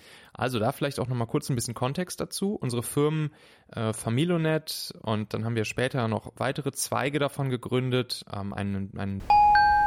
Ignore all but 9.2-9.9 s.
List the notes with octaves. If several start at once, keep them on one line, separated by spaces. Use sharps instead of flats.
G#5
G6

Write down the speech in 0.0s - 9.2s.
Also da vielleicht auch nochmal kurz ein bisschen Kontext dazu. Unsere Firmen äh, Familonet und dann haben wir später noch weitere Zweige davon gegründet, ähm, eine, eine